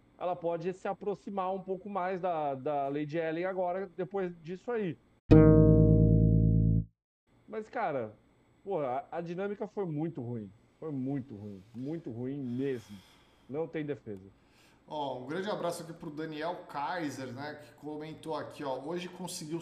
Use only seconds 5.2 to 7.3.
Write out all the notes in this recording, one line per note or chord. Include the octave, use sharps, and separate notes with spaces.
A1 D#3